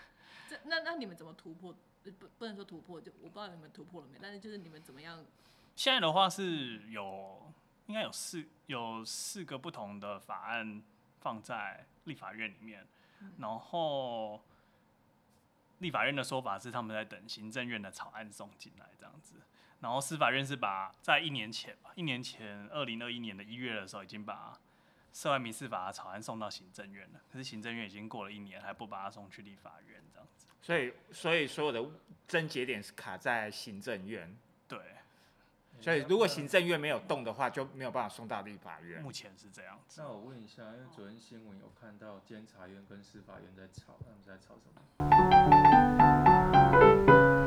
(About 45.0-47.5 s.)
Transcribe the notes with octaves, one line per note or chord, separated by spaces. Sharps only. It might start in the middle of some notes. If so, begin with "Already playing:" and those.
Already playing: D2
A5
F#3
G5
D3
A5
A5
B3 G5
D2 A5
F#3 A5
C#2 G5
B4
G3 A4
C#3 B4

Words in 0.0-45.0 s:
这那那你们怎么突破？呃不不能说突破，就我不知道你们突破了没，但是就是你们怎么样？现在的话是有应该有四有四个不同的法案放在立法院里面，然后立法院的说法是他们在等行政院的草案送进来这样子，然后司法院是把在一年前吧，一年前二零二一年的一月的时候已经把涉外民事法的草案送到行政院了，可是行政院已经过了一年还不把它送去立法院这样子，所以所以所有的症结点是卡在行政院，对，所以如果行政院没有动的话，就没有办法送到立法院。目前是这样子。那我问一下，因为昨天新闻有看到监察院跟司法院在吵，他们在吵什么？